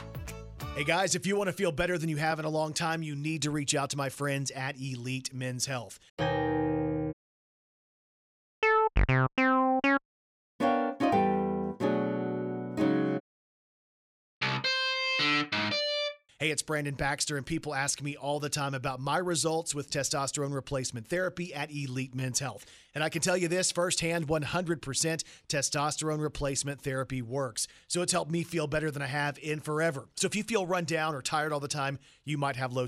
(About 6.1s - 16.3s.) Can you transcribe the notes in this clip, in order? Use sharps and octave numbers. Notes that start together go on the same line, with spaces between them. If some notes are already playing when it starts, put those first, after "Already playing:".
D#2 B2 G5 G#5 A#6
A4
G1
C3
C4
C#4
B3 D4 A#4 C#5 F5 G5
C#4 D#4 F4 D5 D#5
E2 G3 A4 B4 G5
B2 F#3 A3 D4 G#4
C#3 F#3 G#3 D#4
C2
C5
D3
G#2
D5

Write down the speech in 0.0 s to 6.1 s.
Hey guys, if you want to feel better than you have in a long time, you need to reach out to my friends at Elite Men's Health.